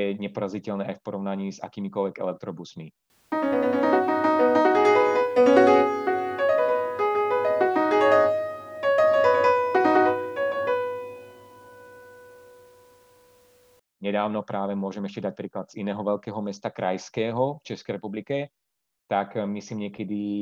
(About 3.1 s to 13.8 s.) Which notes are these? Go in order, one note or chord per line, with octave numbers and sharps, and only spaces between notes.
D#4
C#4
B3
B3
C#4
D#4
F#4
D#4
D#4
B3
D#4
F#4
G#4
G#4
B4
B4
B3
C#4
F#4
G#4
F#4
C#5
D#5
B4
B4
G#4
G#4
B4
D#5
F#4
D#4
G#4
C#5
D#5
C#5
D#5
C#5
B4
C#5
B4
F#4
D#4
F#4
B4
C#5
C#5
B4